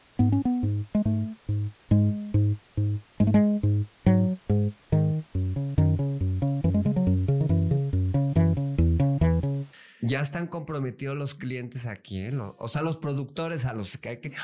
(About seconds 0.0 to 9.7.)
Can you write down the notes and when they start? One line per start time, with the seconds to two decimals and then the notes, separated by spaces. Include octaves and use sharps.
0.19 G#2 B3
0.32 C#4
0.45 B3
0.63 G#2
0.95 G#3
1.05 G#2 A3
1.49 G#2
1.91 G#2 G#3
2.34 G#2
2.77 G#2
3.20 G#2 G#3
3.27 A3
3.34 G#3
3.63 G#2
4.06 G#2 F#3
4.49 G#2
4.92 G#2 D#3
5.35 F#2
5.56 C#3
5.78 F#2 D#3
5.99 C#3
6.21 F#2
6.42 C#3
6.64 F#2 E3
6.74 G#3
6.85 C#3 G#3
6.96 F#3
7.07 F#2
7.28 C#3
7.41 D#3
7.49 F#2 E3
7.71 C#3
7.93 F#2
8.14 C#3
8.35 F#2 E3
8.57 C#3
8.78 E2
9.00 C#3
9.21 E2 E3
9.43 C#3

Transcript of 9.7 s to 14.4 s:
Ya están comprometidos los clientes aquí, ¿eh? o sea, los productores a los que hay que.